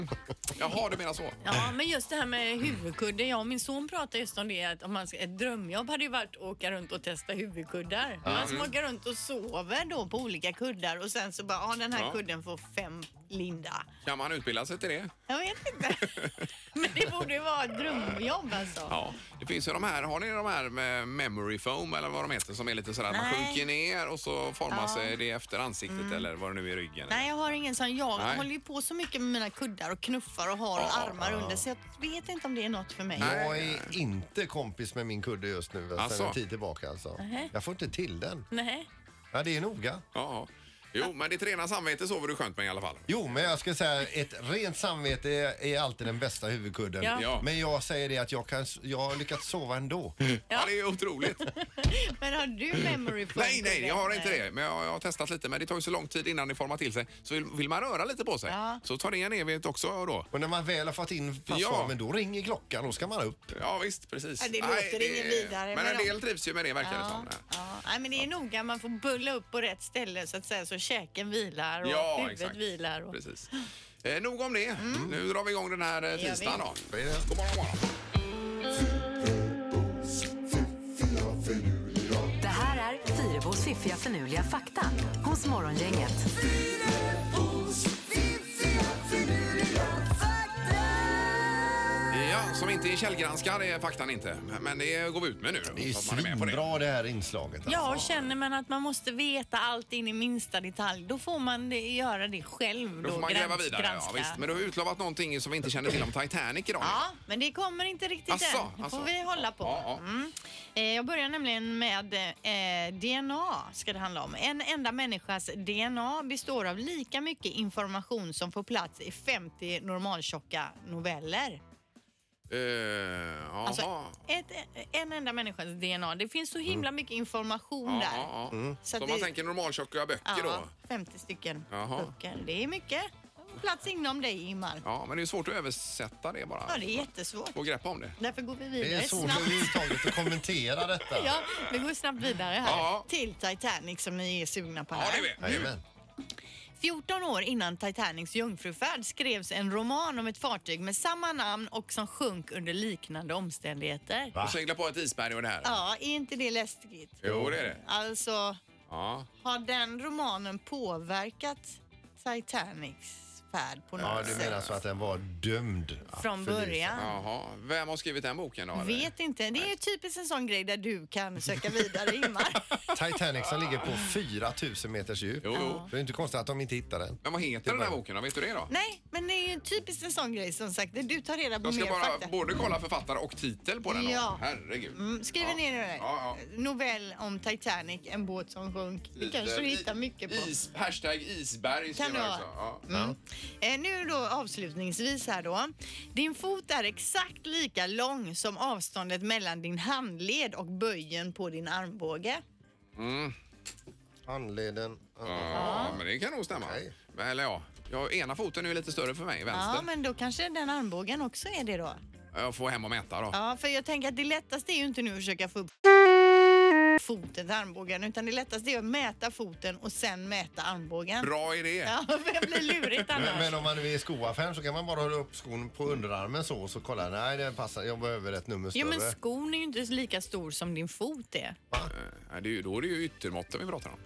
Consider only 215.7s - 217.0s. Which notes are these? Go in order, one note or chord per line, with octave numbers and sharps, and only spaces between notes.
G4
F#4
D#4